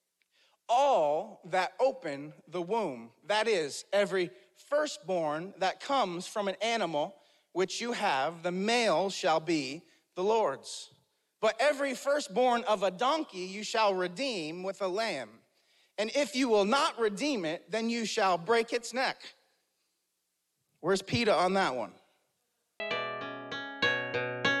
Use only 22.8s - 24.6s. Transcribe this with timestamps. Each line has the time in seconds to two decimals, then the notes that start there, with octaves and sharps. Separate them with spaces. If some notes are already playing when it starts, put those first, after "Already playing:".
Already playing: G#3 E5
22.91 B2 D5
23.21 C#4
23.51 C#4
23.82 B2 C#5
24.14 B2
24.45 C#4 C#5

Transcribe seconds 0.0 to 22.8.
all that open the womb. That is, every firstborn that comes from an animal which you have, the male shall be the Lord's. But every firstborn of a donkey you shall redeem with a lamb. And if you will not redeem it, then you shall break its neck. Where's Peter on that one?